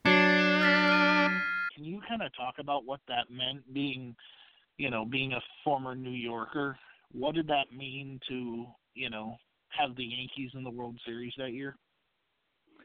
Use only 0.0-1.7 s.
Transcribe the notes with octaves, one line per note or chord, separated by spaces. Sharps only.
F#3 D4 G#6 C7 C#7
F6 A6 B6
F6 D#7